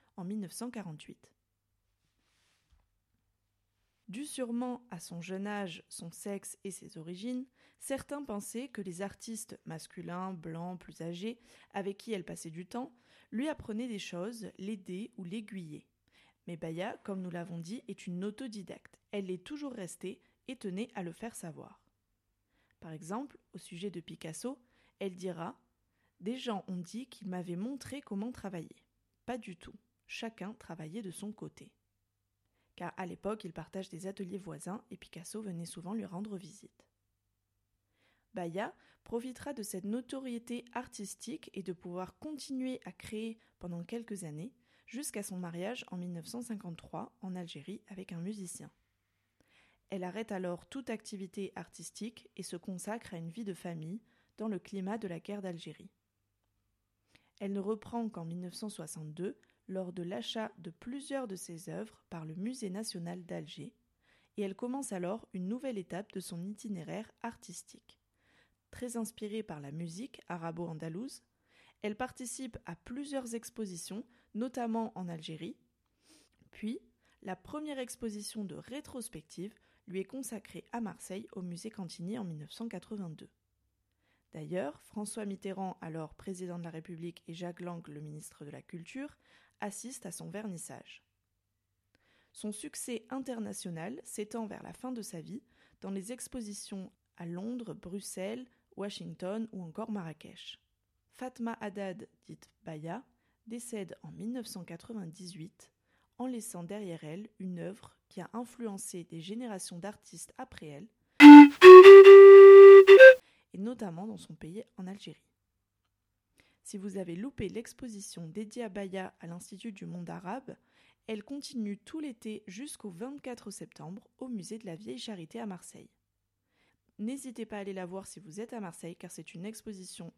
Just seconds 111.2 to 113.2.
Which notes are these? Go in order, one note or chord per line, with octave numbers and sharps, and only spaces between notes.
D4
F#4
G4
G4
G4
C5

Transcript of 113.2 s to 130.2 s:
et notamment dans son pays en Algérie. Si vous avez loupé l'exposition dédiée à Baya à l'Institut du monde arabe, elle continue tout l'été jusqu'au 24 septembre au musée de la Vieille Charité à Marseille. N'hésitez pas à aller la voir si vous êtes à Marseille car c'est une exposition